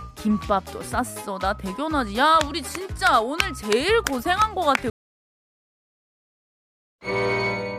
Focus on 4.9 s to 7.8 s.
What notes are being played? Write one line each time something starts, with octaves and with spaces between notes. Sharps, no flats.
A#1 G2 G3 D#4 B4 C#7